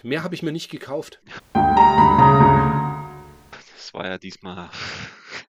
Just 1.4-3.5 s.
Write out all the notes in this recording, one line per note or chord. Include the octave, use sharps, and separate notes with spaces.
D2 G5
G3 A#5
D2 B5
C#3 A#5
D2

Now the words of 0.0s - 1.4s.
Mehr habe ich mir nicht gekauft.